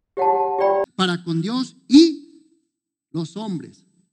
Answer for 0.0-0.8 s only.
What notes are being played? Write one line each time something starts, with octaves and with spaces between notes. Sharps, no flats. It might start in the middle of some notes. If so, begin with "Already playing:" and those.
G4 C#5 F#5 A5
G4 D5 G5 B5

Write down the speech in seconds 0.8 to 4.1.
para con Dios y los hombres.